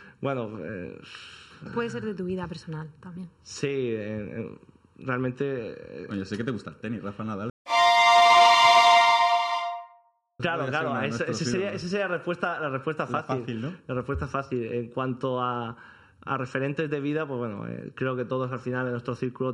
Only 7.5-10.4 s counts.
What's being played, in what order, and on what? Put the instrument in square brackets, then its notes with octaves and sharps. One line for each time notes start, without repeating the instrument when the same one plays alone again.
[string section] F5 A#5 C6 D6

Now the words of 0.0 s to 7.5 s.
Bueno, eh, Puede ser de tu vida personal también. Sí, eh, realmente. eh, Oye, sé que te gusta el tenis, Rafa Nadal.